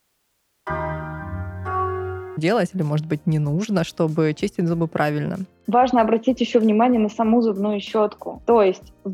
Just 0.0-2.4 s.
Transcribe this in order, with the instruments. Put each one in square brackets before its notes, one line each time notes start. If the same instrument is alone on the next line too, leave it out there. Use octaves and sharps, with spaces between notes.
[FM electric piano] D#2 B5 [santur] D#4 F4 G4
[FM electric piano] F#2
[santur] F#4 G#4 F5